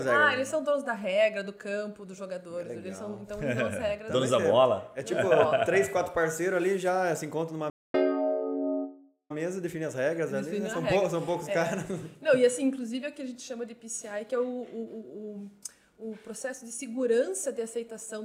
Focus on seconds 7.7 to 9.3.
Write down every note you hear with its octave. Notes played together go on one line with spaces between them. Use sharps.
C#4 F#4 A4 D#5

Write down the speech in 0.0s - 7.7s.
regras. Ah, eles são donos da regra, do campo, dos jogadores, eles são, então eles dão as regras. Donos da ser. bola. É tipo, três, quatro parceiros ali já se encontram numa